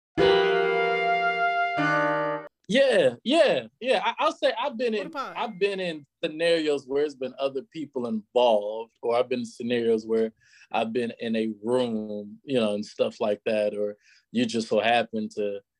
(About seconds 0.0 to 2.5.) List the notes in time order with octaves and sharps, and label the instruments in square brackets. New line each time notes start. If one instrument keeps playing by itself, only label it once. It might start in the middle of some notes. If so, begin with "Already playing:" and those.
[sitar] F3 A#3 B4 [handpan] E4 G4 A#4 [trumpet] F5
[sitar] D#3 D4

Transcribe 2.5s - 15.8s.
Yeah, yeah, yeah. I, I'll say I've been in I've been in scenarios where it's been other people involved, or I've been in scenarios where I've been in a room, you know, and stuff like that, or you just so happen to